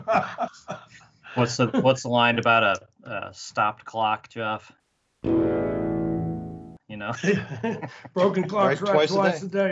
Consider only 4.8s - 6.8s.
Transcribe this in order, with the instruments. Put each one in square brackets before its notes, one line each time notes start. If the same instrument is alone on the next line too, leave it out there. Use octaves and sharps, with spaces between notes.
[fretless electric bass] A1 E2 B2